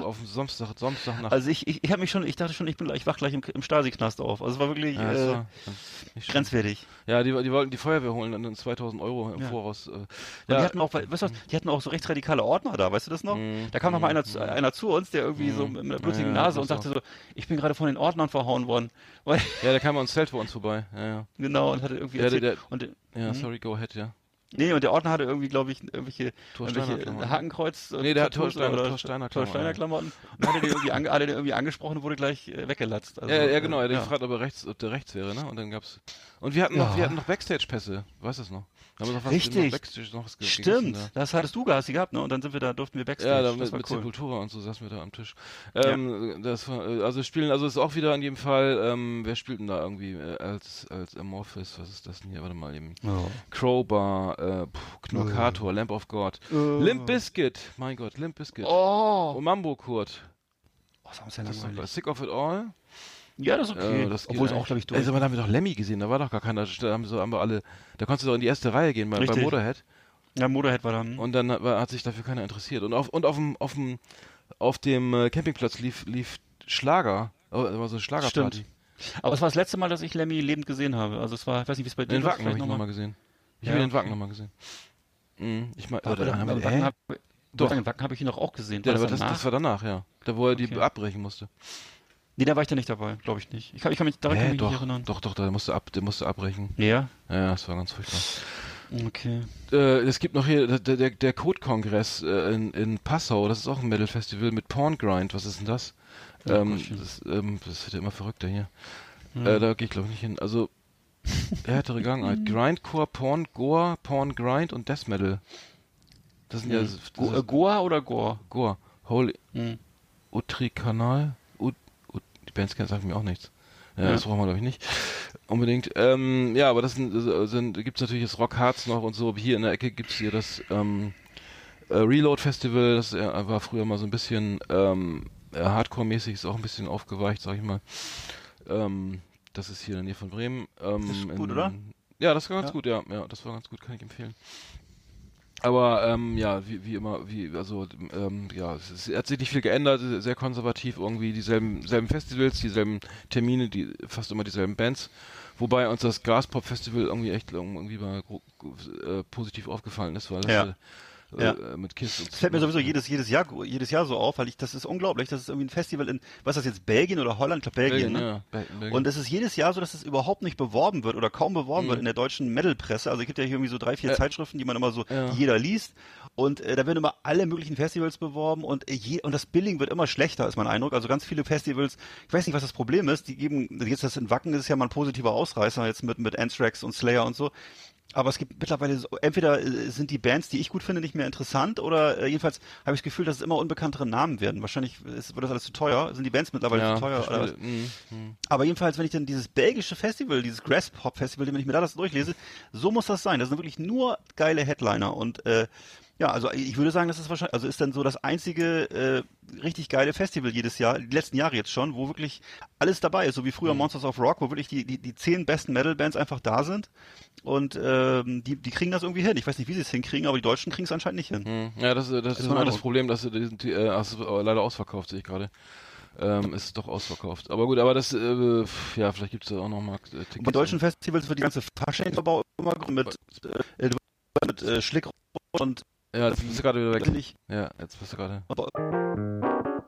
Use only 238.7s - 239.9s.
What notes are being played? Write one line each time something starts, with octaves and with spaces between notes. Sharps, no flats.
D#3 G#4 D5
F3 F4 G4 A#4 C5 F5
G#2
B3 C#4 D#4 F#4 G4 A#4
C#4 D4 F#4 G#4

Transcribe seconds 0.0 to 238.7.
auf, auf Samstag, Samstag nach. Also ich, ich, ich habe mich schon, ich dachte schon, ich bin ich wach gleich im, im Stasi-Knast auf. Also es war wirklich ja, äh, war grenzwertig. ja die, die wollten die Feuerwehr holen und dann 2000 Euro im Ja. Voraus. Äh, ja, die hatten auch, weißt du was, die hatten auch so rechtsradikale Ordner da, weißt du das noch? Da kam noch mal einer, zu- einer zu uns, der irgendwie so mit einer blutigen Mhm. Ja, ja, Nase und sagte so, ich bin gerade von den Ordnern verhauen worden. Ja, der kam ans Zelt bei uns vorbei. Ja, ja. genau, und hatte irgendwie Ja, erzählt, und, Ja, Mhm. sorry, go ahead, ja. Nee, und der Ordner hatte irgendwie, glaube ich, irgendwelche, irgendwelche. Hakenkreuz. äh, Nee, der hat Tattoos Thor Steiner- oder Klamotten. Und hatte den irgendwie, ange, hatte den irgendwie angesprochen und wurde gleich äh, weggelatzt. Also, ja, ja, genau, er hat ja. gefragt, ob er rechts, ob der rechts wäre, ne? Und dann gab's. Und wir hatten Ja. noch, wir hatten noch Backstage-Pässe, weißt du das noch? Noch Richtig. noch Stimmt, da. das hattest du hast gehabt, ne? Und dann sind wir da, durften wir Backstage. Ja, da das mit, mit cool. Sepultura und so saßen wir da am Tisch. Ähm, das war, äh, also spielen, also ist auch wieder in jedem Fall, ähm, wer spielt denn da irgendwie äh, als, als Amorphis, was ist das denn hier? Warte mal eben. Ja. Crowbar, äh, pff, Knorkator, Lamp of God, Limp Bizkit, mein Gott, Limp Bizkit. Oh, Und Mambo Kurt. oh das ist ja langweilig. Sick of It All. Ja, das ist okay. Äh, das Obwohl es auch, glaube ich, durch. Also, da haben wir doch Lemmy gesehen, da war doch gar keiner, da haben, so, haben wir alle, da konntest du doch in die erste Reihe gehen bei, bei. Motorhead. ja, Motorhead war dann. Und dann hat, hat sich dafür keiner interessiert. Und auf, und auf dem, auf dem, auf dem äh, Campingplatz lief, lief Schlager. Oh, das war so Schlagerparty. Stimmt. Aber es war das letzte Mal, dass ich Lemmy lebend gesehen habe. Also es war, ich weiß nicht, wie es bei dir Den war, Wacken habe ich noch nochmal gesehen. Ich Ja, habe den. Wacken nochmal gesehen. Mhm, ich meine, Aber oder aber Wacken hab, Doch. Doch. Wacken habe ich ihn doch auch gesehen. Ja, das, danach? das war danach, ja. Da, wo er die Okay. abbrechen musste. nee, da war ich da nicht dabei, glaube ich nicht. Ich kann, ich kann mich daran mich nicht doch, erinnern. doch, doch, der musste ab, der musste abbrechen. Ja, Ja, das war ganz furchtbar. okay. Äh, es gibt noch hier der, der, der Code-Kongress äh, in, in Passau, das ist auch ein Metal-Festival mit Porngrind, was ist denn das? Oh ähm, das, ähm, das wird ja immer verrückter hier. Ja. Äh, da gehe ich glaube ich nicht hin. Also, härtere Gangart. Grindcore, Porn, Gore, Porn, Grind und Death Metal. Das sind ja, das Go, äh, ist Goa oder Gore? Gore. Holy Hm. Utri-Kanal. Ut, Ut, die Bands kennen sagen mir auch nichts. Ja, Ja. das brauchen wir glaube ich nicht. Unbedingt. Ähm, ja, aber das sind, äh, sind gibt's natürlich das Rock Hearts noch und so. Hier in der Ecke gibt's hier das ähm, äh, Reload Festival. Das äh, war früher mal so ein bisschen ähm, äh, Hardcore-mäßig, ist auch ein bisschen aufgeweicht, sag ich mal. Ähm, das ist hier in der Nähe von Bremen. Ähm, Das ist gut, in, oder? Ja, das war ganz Ja. gut, ja. Ja, das war ganz gut, kann ich empfehlen. Aber ähm, ja, wie, wie immer, wie also ähm, ja, es, hat sich nicht viel geändert, sehr konservativ irgendwie dieselben selben Festivals, dieselben Termine, die fast immer dieselben Bands. Wobei uns das Graspop Festival irgendwie echt irgendwie mal äh, positiv aufgefallen ist, weil das Ja. Ja. äh, mit Kiss und Das fällt mir sowieso jedes, jedes Jahr, jedes Jahr so auf, weil ich, das ist unglaublich. Das ist irgendwie ein Festival in, was ist das jetzt, Belgien oder Holland? Ich glaube Belgien, Belgien, ne? ja. Be- Belgien. Und es ist jedes Jahr so, dass es überhaupt nicht beworben wird oder kaum beworben Mhm. wird in der deutschen Metal-Presse. Also es gibt ja hier irgendwie so drei, vier Äh, Zeitschriften, die man immer so, ja. jeder liest. Und äh, da werden immer alle möglichen Festivals beworben und äh, je, und das Billing wird immer schlechter, ist mein Eindruck. Also ganz viele Festivals, ich weiß nicht, was das Problem ist, die geben, jetzt das in Wacken ist ja mal ein positiver Ausreißer, jetzt mit, mit Anthrax und Slayer und so. Aber es gibt mittlerweile so, entweder äh, sind die Bands, die ich gut finde, nicht mehr interessant oder äh, jedenfalls habe ich das Gefühl, dass es immer unbekanntere Namen werden. Wahrscheinlich ist, wird das alles zu teuer. Sind die Bands mittlerweile ja, zu teuer? Oder was? Mhm, mhm. Aber jedenfalls, wenn ich dann dieses belgische Festival, dieses Grasshop Festival, wenn ich mir da das durchlese, so muss das sein. Das sind wirklich nur geile Headliner und äh, ja, also ich würde sagen, das ist wahrscheinlich, also ist dann so das einzige äh, richtig geile Festival jedes Jahr, die letzten Jahre jetzt schon, wo wirklich alles dabei ist, so wie Mhm. früher Monsters of Rock, wo wirklich die, die, die zehn besten Metal-Bands einfach da sind und ähm, die, die kriegen das irgendwie hin. Ich weiß nicht, wie sie es hinkriegen, aber die Deutschen kriegen es anscheinend nicht hin. Mhm. Ja, das, das, ist mein immer das. Problem, dass die, die, äh, äh, leider ausverkauft, sehe ich gerade. Ähm, ist doch ausverkauft. Aber gut, aber das, äh, ja, vielleicht gibt's da auch noch mal äh, Tickets. Und bei deutschen Festivals wird die ganze Fasching-Verbau immer mit, äh, mit äh, Schlick und Ja, jetzt bist du gerade wieder weg. Ja, jetzt bist du gerade.